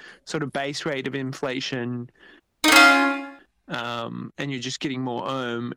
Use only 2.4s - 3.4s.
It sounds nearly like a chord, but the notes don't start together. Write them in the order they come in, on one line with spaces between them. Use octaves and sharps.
D#4 A3 C#4 F4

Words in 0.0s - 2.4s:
sort of base rate of inflation,